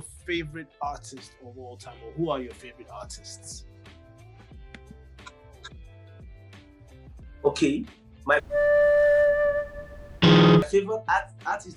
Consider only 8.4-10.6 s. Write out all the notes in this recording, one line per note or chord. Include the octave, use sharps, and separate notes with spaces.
D5
D#3 F3 G#4